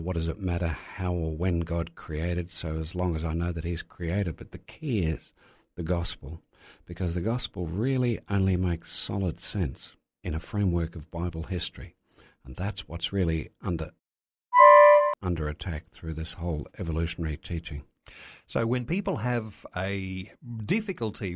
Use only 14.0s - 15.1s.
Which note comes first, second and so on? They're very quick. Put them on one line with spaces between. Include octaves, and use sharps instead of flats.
B5 C6 D5